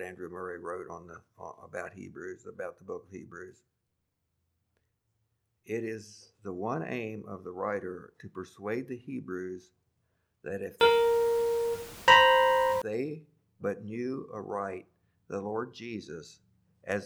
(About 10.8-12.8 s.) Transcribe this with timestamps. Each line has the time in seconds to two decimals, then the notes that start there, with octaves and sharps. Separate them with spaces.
10.81 A#4
12.08 C5 A#5 B5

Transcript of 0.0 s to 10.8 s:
Andrew Murray wrote on the, about Hebrews, about the book of Hebrews. It is the one aim of the writer to persuade the Hebrews that if